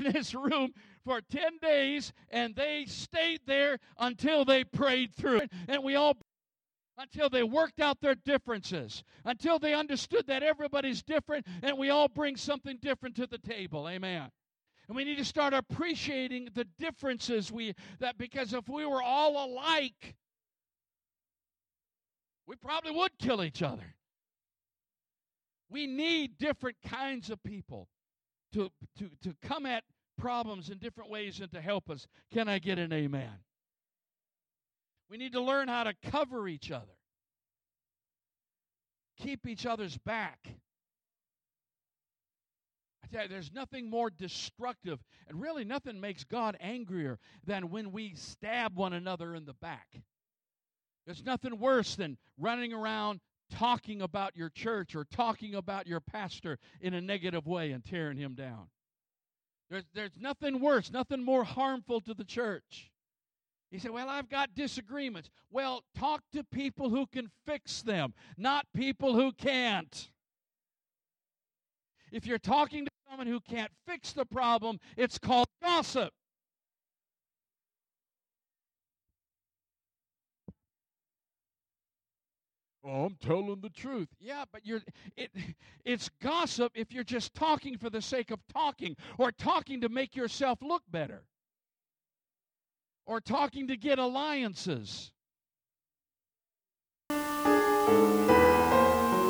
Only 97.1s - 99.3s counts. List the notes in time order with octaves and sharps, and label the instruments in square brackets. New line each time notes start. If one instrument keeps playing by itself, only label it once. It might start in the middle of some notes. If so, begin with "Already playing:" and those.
Already playing: [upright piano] D4
D4 G#4
G#2 A4
E2 B4
A#3 C5
F#3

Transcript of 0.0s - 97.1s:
this room for 10 days, and they stayed there until they prayed through it. And we all until they worked out their differences, until they understood that everybody's different and we all bring something different to the table. Amen. And we need to start appreciating the differences we that because if we were all alike, we probably would kill each other. We need different kinds of people to, to, to come at problems in different ways and to help us. Can I get an amen? We need to learn how to cover each other, keep each other's back. I tell you, there's nothing more destructive, and really nothing makes God angrier than when we stab one another in the back. There's nothing worse than running around talking about your church or talking about your pastor in a negative way and tearing him down. There's, there's nothing worse, nothing more harmful to the church. He said, Well, I've got disagreements. Well, talk to people who can fix them, not people who can't. If you're talking to someone who can't fix the problem, it's called gossip. Oh, I'm telling the truth. Yeah, but you're it it's gossip if you're just talking for the sake of talking or talking to make yourself look better. Or talking to get alliances.